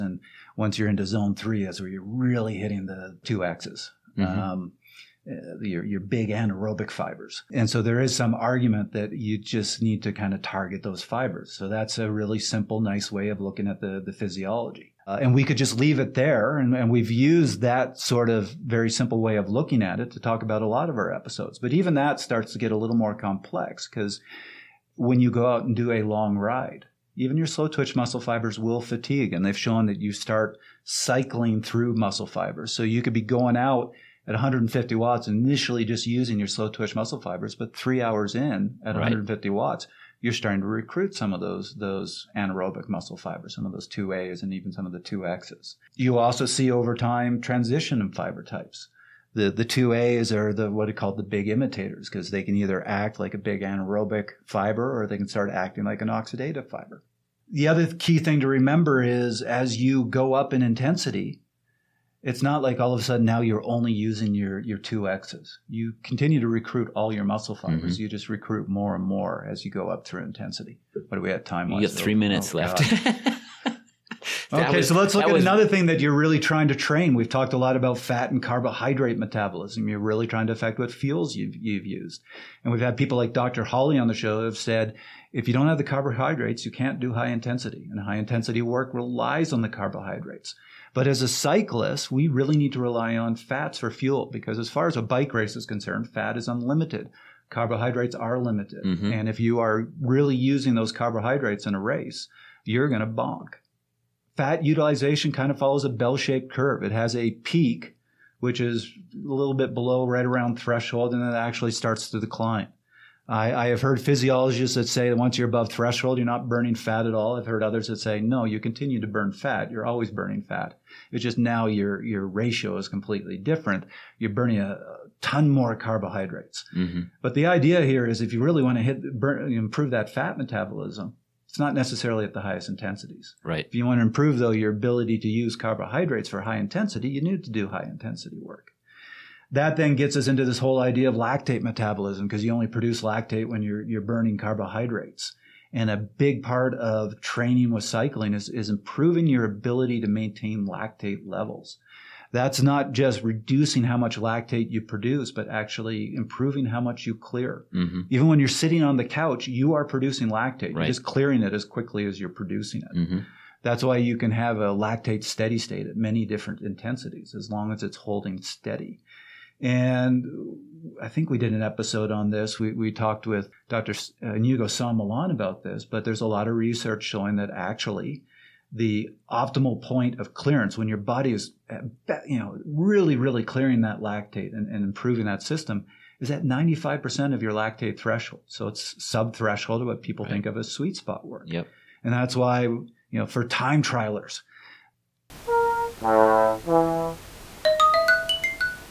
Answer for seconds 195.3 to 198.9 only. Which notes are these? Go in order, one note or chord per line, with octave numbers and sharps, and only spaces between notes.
A#4
A2
E3
D#5
D#6
E5
F#6
F#7
C7
F#6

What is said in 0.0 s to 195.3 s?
And once you're into zone three, that's where you're really hitting the two X's. Mm-hmm. Um, uh, your, your big anaerobic fibers. And so there is some argument that you just need to kind of target those fibers. So that's a really simple, nice way of looking at the, the physiology. Uh, and we could just leave it there. And, and we've used that sort of very simple way of looking at it to talk about a lot of our episodes. But even that starts to get a little more complex because when you go out and do a long ride. Even your slow twitch muscle fibers will fatigue, and they've shown that you start cycling through muscle fibers. So you could be going out at 150 watts, initially just using your slow twitch muscle fibers, but three hours in at right. 150 watts, you're starting to recruit some of those those anaerobic muscle fibers, some of those 2As and even some of the 2Xs. You also see over time transition in fiber types the the two A's are the what are called the big imitators because they can either act like a big anaerobic fiber or they can start acting like an oxidative fiber. The other key thing to remember is as you go up in intensity, it's not like all of a sudden now you're only using your your two X's. You continue to recruit all your muscle fibers. Mm-hmm. You just recruit more and more as you go up through intensity. What do we have time? You got three minutes oh, left. okay, was, so let's look at was, another thing that you're really trying to train. We've talked a lot about fat and carbohydrate metabolism. You're really trying to affect what fuels you've, you've used. And we've had people like Dr. Hawley on the show have said, if you don't have the carbohydrates, you can't do high intensity. And high intensity work relies on the carbohydrates. But as a cyclist, we really need to rely on fats for fuel because as far as a bike race is concerned, fat is unlimited. Carbohydrates are limited. Mm-hmm. And if you are really using those carbohydrates in a race, you're going to bonk fat utilization kind of follows a bell shaped curve. It has a peak, which is a little bit below right around threshold, and then it actually starts to decline. I, I, have heard physiologists that say that once you're above threshold, you're not burning fat at all. I've heard others that say, no, you continue to burn fat. You're always burning fat. It's just now your, your ratio is completely different. You're burning a, a ton more carbohydrates. Mm-hmm. But the idea here is if you really want to hit, burn, improve that fat metabolism, it's not necessarily at the highest intensities. Right. If you want to improve, though, your ability to use carbohydrates for high intensity, you need to do high intensity work. That then gets us into this whole idea of lactate metabolism because you only produce lactate when you're, you're burning carbohydrates. And a big part of training with cycling is, is improving your ability to maintain lactate levels that's not just reducing how much lactate you produce, but actually improving how much you clear. Mm-hmm. Even when you're sitting on the couch, you are producing lactate. Right. You're just clearing it as quickly as you're producing it. Mm-hmm. That's why you can have a lactate steady state at many different intensities as long as it's holding steady. And I think we did an episode on this. We, we talked with Dr. Inigo San Millán about this, but there's a lot of research showing that actually the optimal point of clearance when your body is, you know, really, really clearing that lactate and, and improving that system is at 95% of your lactate threshold. So it's sub threshold of what people right. think of as sweet spot work. Yep. And that's why, you know, for time trialers,